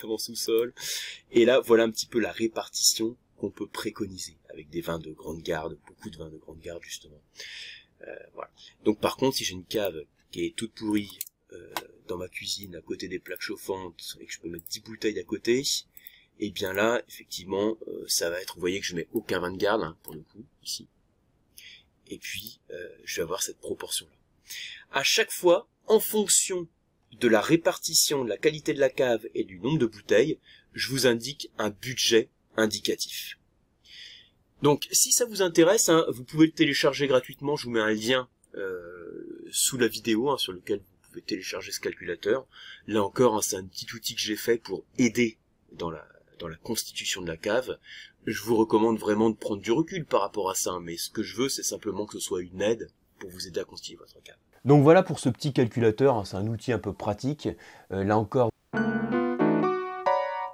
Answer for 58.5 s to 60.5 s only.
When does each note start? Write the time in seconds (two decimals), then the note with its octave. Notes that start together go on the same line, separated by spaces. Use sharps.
58.73 C#2 A3 A#3 F#6
59.12 B3 F4
59.39 E3 A3 D4 D#4 F#4
59.63 F#4 D6
60.06 C#5 D5 F#5 A#5 B5 D6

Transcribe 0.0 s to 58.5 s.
cave en sous-sol. Et là, voilà un petit peu la répartition qu'on peut préconiser, avec des vins de grande garde, beaucoup de vins de grande garde justement. Euh, voilà. Donc par contre, si j'ai une cave qui est toute pourrie euh, dans ma cuisine, à côté des plaques chauffantes, et que je peux mettre 10 bouteilles à côté, et eh bien là, effectivement, euh, ça va être, vous voyez que je mets aucun vin de garde, hein, pour le coup, ici. Et puis, je vais avoir cette proportion-là. À chaque fois, en fonction de la répartition, de la qualité de la cave et du nombre de bouteilles, je vous indique un budget indicatif. Donc si ça vous intéresse, hein, vous pouvez le télécharger gratuitement, je vous mets un lien euh, sous la vidéo hein, sur lequel vous pouvez télécharger ce calculateur. Là encore, hein, c'est un petit outil que j'ai fait pour aider dans la, constitution de la cave. Je vous recommande vraiment de prendre du recul par rapport à ça, mais ce que je veux, c'est simplement que ce soit une aide pour vous aider à constituer votre cave. Donc voilà pour ce petit calculateur, hein, c'est un outil un peu pratique. Euh, là encore,